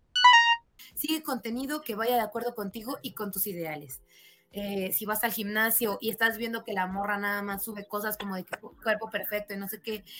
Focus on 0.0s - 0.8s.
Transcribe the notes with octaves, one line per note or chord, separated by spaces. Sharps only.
F#6
B5
A#5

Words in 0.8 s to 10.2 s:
Sigue contenido que vaya de acuerdo contigo y con tus ideales. Eh, si vas al gimnasio y estás viendo que la morra nada más sube cosas como de cuerpo perfecto y no sé qué,